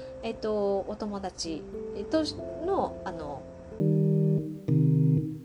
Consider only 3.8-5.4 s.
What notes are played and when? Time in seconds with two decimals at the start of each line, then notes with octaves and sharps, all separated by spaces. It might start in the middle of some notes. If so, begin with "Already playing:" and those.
Already playing: D#3 G3
4.68 C3 D#3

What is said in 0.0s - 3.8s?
えーと、お友達とのあの